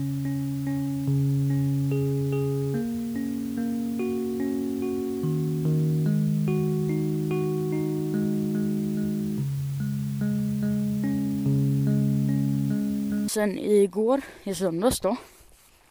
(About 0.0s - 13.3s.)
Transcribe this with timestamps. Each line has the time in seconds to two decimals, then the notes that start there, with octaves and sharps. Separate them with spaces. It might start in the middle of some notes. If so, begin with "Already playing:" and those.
Already playing: C#3 C#4
0.25 C#4
0.67 C#4
1.08 C#3
1.50 C#4
1.92 G#4
2.33 G#4
2.74 A#3
3.16 C#4
3.57 A#3
3.99 F#4
4.40 C#4
4.82 F#4
5.23 D#3
5.65 D#3
6.06 G#3
6.48 F#4
6.89 D#4
7.31 F#4
7.73 D#4
8.14 G#3
8.55 G#3
8.97 G#3
9.38 C#3
9.80 G#3
10.21 G#3
10.63 G#3
11.04 C#4
11.46 C#3
11.87 G#3
12.29 C#4
12.70 G#3
13.12 G#3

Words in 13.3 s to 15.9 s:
sen igår, i söndags då.